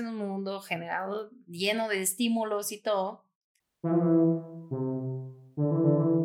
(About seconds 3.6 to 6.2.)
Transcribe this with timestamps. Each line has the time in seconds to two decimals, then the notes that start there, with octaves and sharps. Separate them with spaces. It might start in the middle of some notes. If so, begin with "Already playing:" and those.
3.83 E3
3.92 F3
4.00 E3
4.71 C3
5.57 D3
5.71 E3
5.84 D3
5.98 E3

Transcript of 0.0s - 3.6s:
un mundo generado, lleno de estímulos y todo,